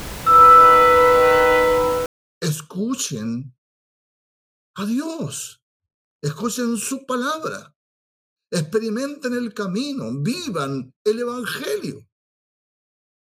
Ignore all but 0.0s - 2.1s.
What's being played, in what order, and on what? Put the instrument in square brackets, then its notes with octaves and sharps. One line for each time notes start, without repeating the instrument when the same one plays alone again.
[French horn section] D#3 B4 [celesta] E6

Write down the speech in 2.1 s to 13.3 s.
Escuchen a Dios. Escuchen su palabra. Experimenten el camino. Vivan el Evangelio.